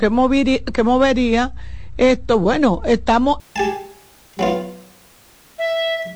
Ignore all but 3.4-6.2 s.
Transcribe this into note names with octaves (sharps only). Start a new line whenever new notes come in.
G4 G#5 A5
F#3 B3 F4
E5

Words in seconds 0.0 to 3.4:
que movería, que movería esto, bueno, estamos,